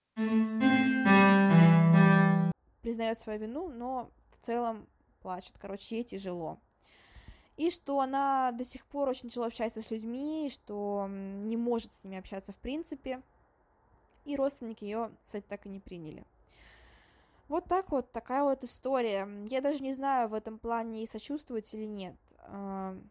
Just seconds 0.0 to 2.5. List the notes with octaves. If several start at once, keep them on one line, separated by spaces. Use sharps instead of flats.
A3
C4
G3
E3
G3